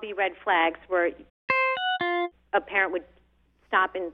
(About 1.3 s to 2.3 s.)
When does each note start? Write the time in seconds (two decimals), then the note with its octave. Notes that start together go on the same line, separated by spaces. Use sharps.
1.50 C5
1.77 F#5
2.01 F4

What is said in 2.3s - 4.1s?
a parent would stop and